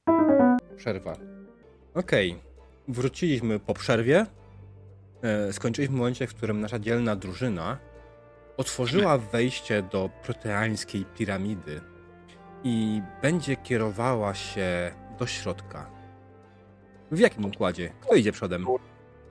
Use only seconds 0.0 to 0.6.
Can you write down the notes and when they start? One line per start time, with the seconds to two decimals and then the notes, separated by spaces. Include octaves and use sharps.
0.07 E4
0.18 D#4
0.28 C#4
0.39 B3